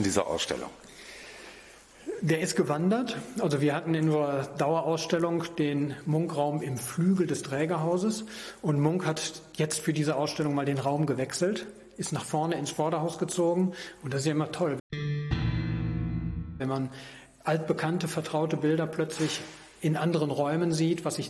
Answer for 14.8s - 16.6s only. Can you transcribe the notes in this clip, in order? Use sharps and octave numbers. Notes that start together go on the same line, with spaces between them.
D3
A#1 E2 A2 D#3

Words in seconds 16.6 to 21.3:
wenn man altbekannte, vertraute Bilder plötzlich in anderen Räumen sieht, was sich